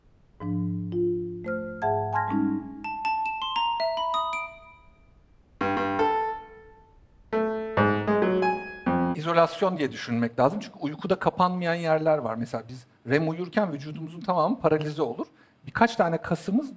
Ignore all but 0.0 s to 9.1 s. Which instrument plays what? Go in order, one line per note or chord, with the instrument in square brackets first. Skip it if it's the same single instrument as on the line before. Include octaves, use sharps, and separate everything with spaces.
[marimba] G#2 F3 D4
F4
A3 C5 F6
G#2 G#4 E5 F#5 A5 G#6
G#5 A5 C6 F6 G#6 A#6
G3 G#3 C#4 D#4
[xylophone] A5
A5
E7
C6
A#5
E5
B5
D#6
D7
[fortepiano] G2
G2
A4
A3
G#2
G#3
F#3
G#5
F2